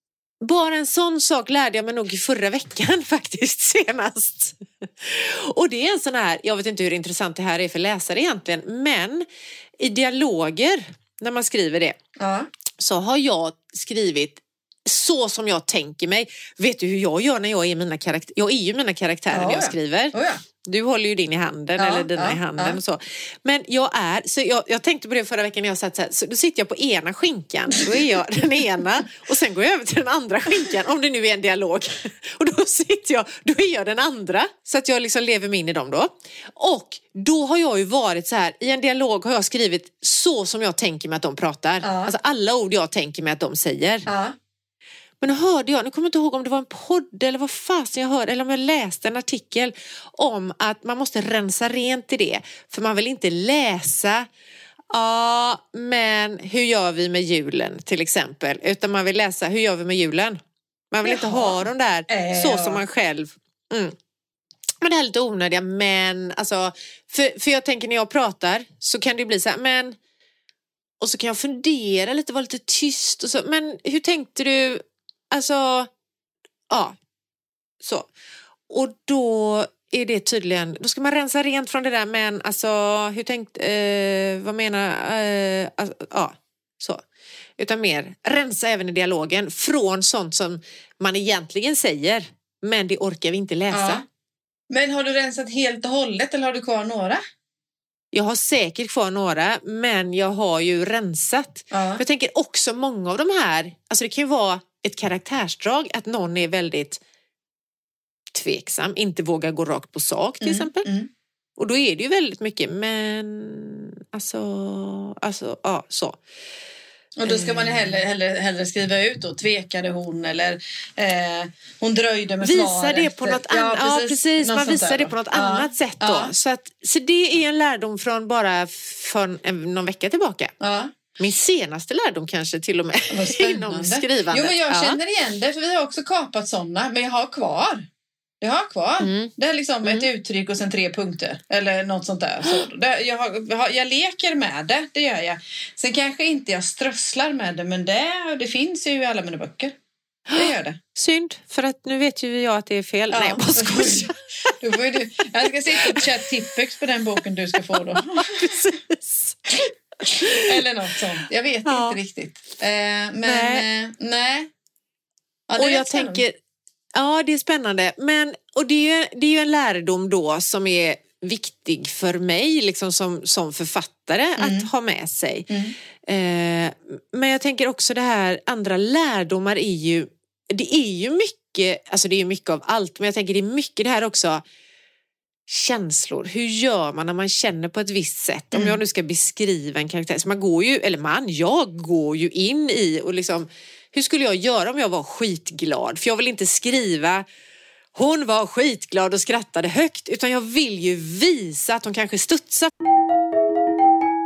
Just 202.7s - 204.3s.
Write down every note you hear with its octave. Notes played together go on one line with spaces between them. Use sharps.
E4 G5
E4
F5
E4
G#4 E5
E4
F5
E4
G5
E4
E4 G#5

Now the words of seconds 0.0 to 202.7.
bara en sån sak lärde jag mig nog i förra veckan faktiskt senast. Och det är en sån här, jag vet inte hur intressant det här är för läsare egentligen, men i dialoger när man skriver det Ja. så har jag skrivit så som jag tänker mig. Vet du hur jag gör när jag är mina karaktärer? Jag är ju mina karaktärer Ja, när jag ja. skriver. Ja. Du håller ju din i handen Ja, eller dina ja, i handen och så. Men jag är, så jag, jag tänkte på det förra veckan när jag satt så här, så då sitter jag på ena skinkan, då är jag den ena och sen går jag över till den andra skinkan om det nu är en dialog. Och då sitter jag, då är jag den andra så att jag liksom lever mig in i dem då. Och då har jag ju varit så här, i en dialog har jag skrivit så som jag tänker mig att de pratar. Ja. Alltså alla ord jag tänker mig att de säger. Ja. Men då hörde jag, nu kommer jag inte ihåg om det var en podd eller vad fasen jag hörde, eller om jag läste en artikel om att man måste rensa rent i det. För man vill inte läsa, ja men hur gör vi med julen till exempel. Utan man vill läsa, hur gör vi med julen? Man vill inte Jaha. ha de där så ja. som man själv mm. Men det här är lite onödiga men, alltså, för, för jag tänker när jag pratar så kan det bli så här, men och så kan jag fundera lite, vara lite tyst och så, men hur tänkte du? Alltså, ja, så. Och då är det tydligen, då ska man rensa rent från det där men alltså, hur tänkte, eh, vad menar, eh, alltså, ja, så. Utan mer rensa även i dialogen från sånt som man egentligen säger, men det orkar vi inte läsa. Ja. Men har du rensat helt och hållet eller har du kvar några? Jag har säkert kvar några, men jag har ju rensat. Ja. Jag tänker också många av de här, alltså det kan ju vara ett karaktärsdrag att någon är väldigt tveksam, inte vågar gå rakt på sak till exempel. Mm. Och då är det ju väldigt mycket, men alltså, alltså ja så. Och då ska man hellre, hellre, hellre skriva ut då, tvekade hon eller eh, hon dröjde med Visa svaret. det på något annat, ja precis, något man sånt visar det på något Ja. annat sätt då. Ja. Så, att, så det är en lärdom från bara för någon vecka tillbaka. Ja. Min senaste lärdom kanske till och med inom skrivandet. Jo, men jag Ja. känner igen det, för vi har också kapat sådana, men jag har kvar. Det har jag kvar. Mm. Det är liksom ett uttryck och sen tre punkter. Eller något sånt där. Så det, jag, har, jag leker med det, det gör jag. Sen kanske inte jag strösslar med det, men det, det finns ju i alla mina böcker. Det gör det. Synd, för att nu vet ju jag att det är fel. Nej, jag bara skojar. Jag ska sitta och köra tippex på den boken du ska få då. Precis. Eller något sånt. Jag vet Ja. inte riktigt. Eh, men Nej. Eh, nej. Ja, och jag spännande. tänker, ja det är spännande. Men, och det är, ju, det är ju en lärdom då som är viktig för mig liksom som, som författare att ha med sig. Mm. Eh, men jag tänker också det här, andra lärdomar är ju, det är ju mycket, alltså det är mycket av allt, men jag tänker det är mycket det här också, känslor. Hur gör man när man känner på ett visst sätt? Om jag nu ska beskriva en karaktär, så man går ju, eller man, jag går ju in i och liksom, hur skulle jag göra om jag var skitglad? För jag vill inte skriva hon var skitglad och skrattade högt utan jag vill ju visa att hon kanske studsar